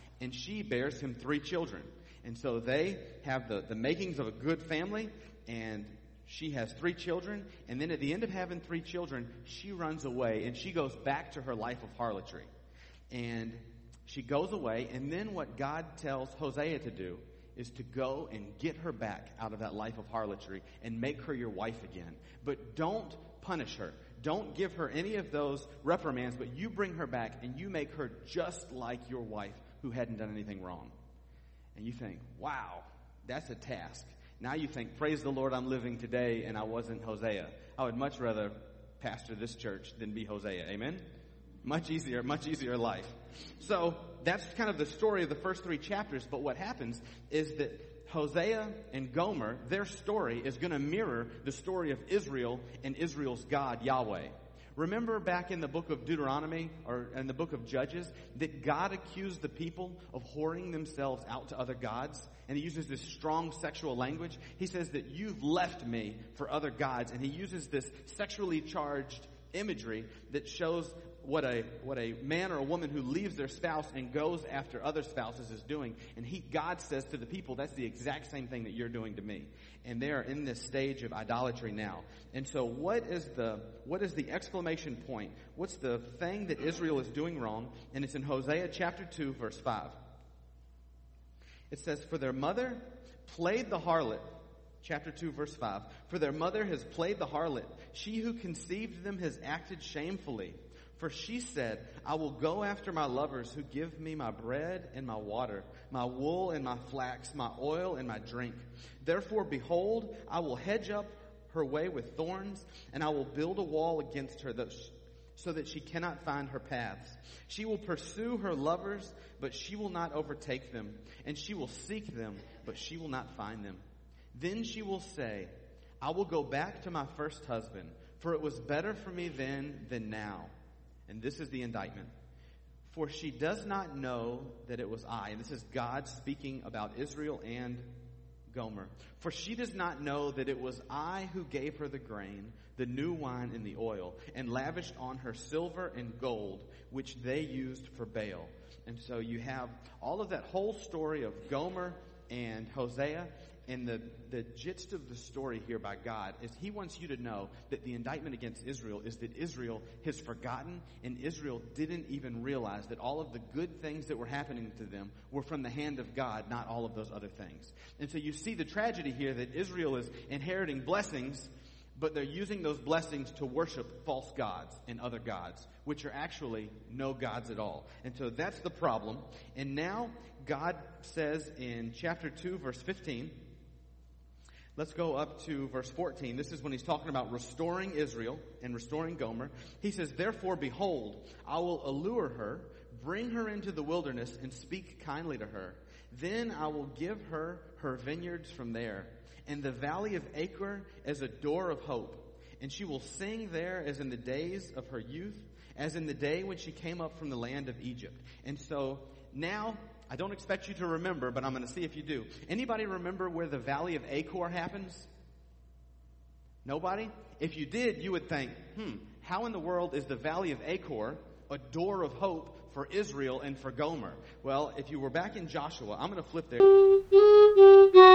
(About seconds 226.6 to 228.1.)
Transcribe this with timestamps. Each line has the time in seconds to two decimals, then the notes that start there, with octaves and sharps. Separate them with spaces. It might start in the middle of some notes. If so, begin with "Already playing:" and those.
Already playing: G4
227.12 G4
227.19 G#4
227.56 G4
227.94 F#4